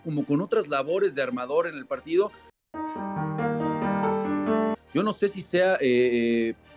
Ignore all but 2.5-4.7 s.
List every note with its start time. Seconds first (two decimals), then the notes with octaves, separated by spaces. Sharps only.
2.74 D#4
2.95 G3
3.16 D#3
3.38 A#3
3.60 D#4
3.81 G3
4.03 A4
4.24 D4
4.46 A3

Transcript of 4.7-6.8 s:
Yo no sé si sea eh,